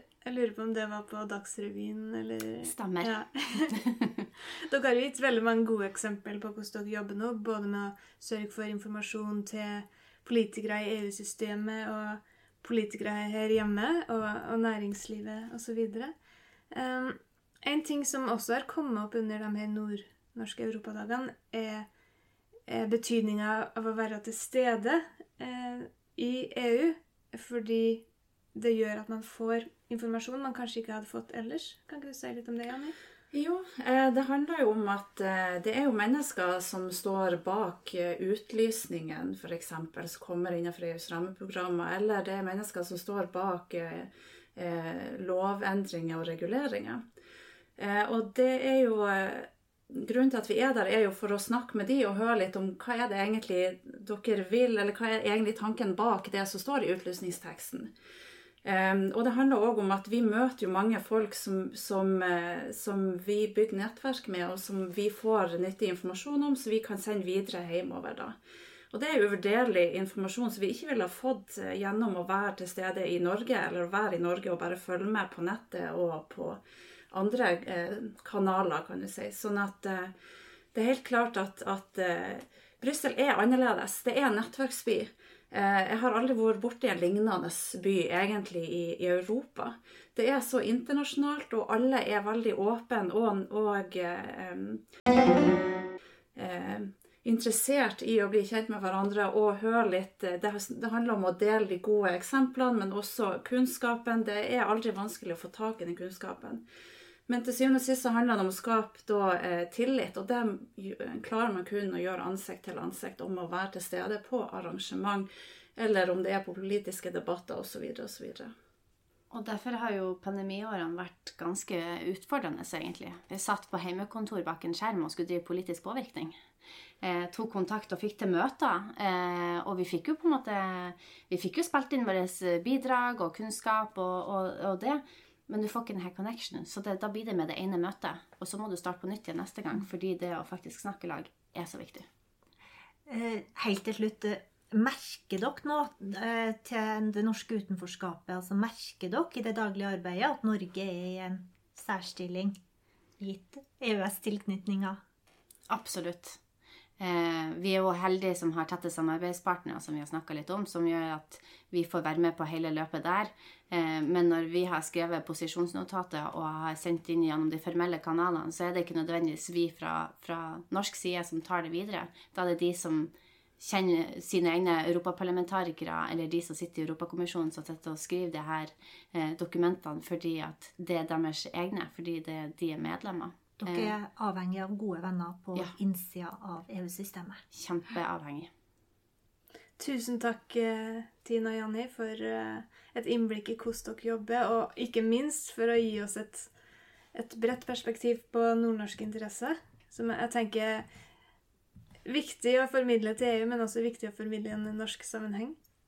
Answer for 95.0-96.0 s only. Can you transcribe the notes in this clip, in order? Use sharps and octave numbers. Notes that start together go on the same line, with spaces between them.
B3
C4
F3
D4
F#3